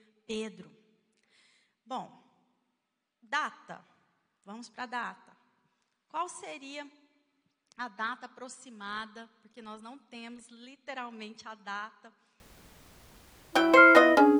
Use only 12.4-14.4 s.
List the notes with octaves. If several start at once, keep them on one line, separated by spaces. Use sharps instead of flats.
F#3 E4 G5
C5 F6 C7 C#7
B3 F4 D#5 A#6
C#4 D4 G#4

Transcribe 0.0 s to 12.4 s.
Pedro. Bom, data. Vamos para a data. Qual seria a data aproximada? Porque nós não temos literalmente a data